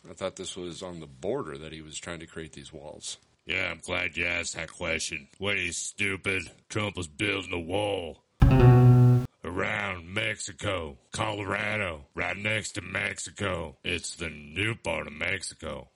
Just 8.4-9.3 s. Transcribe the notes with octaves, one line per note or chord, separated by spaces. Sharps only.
C#3
C3
B2